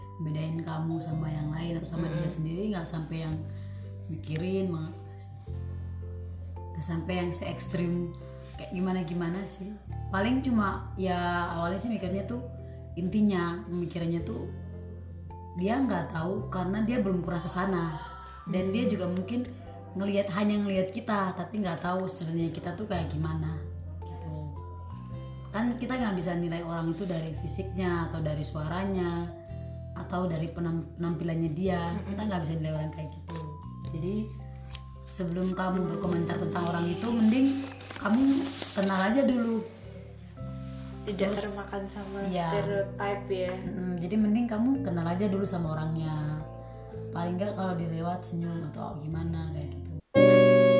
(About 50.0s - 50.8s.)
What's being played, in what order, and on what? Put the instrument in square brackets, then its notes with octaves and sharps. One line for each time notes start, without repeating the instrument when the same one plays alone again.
[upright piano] B2 G3 D4 [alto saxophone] C#5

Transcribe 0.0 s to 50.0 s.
bedain kamu sama yang lain atau sama dia sendiri nggak sampai yang mikirin banget nggak sampai yang se ekstrim kayak gimana gimana sih. Paling cuma ya awalnya sih mikirnya tuh intinya pemikirannya tuh dia nggak tahu karena dia belum pernah ke sana. Dan dia juga mungkin ngelihat hanya ngelihat kita tapi nggak tahu sebenarnya kita tuh kayak gimana. Gitu. Kan kita nggak bisa nilai orang itu dari fisiknya atau dari suaranya atau dari penam- penampilannya dia. Kita nggak bisa nilai orang kayak gitu. Jadi sebelum kamu berkomentar tentang orang itu mending kamu kenal aja dulu. Tidak termakan sama Iya. stereotype ya. Mm, jadi mending kamu kenal aja dulu sama orangnya. Paling nggak kalau dilewat senyum atau gimana kayak gitu.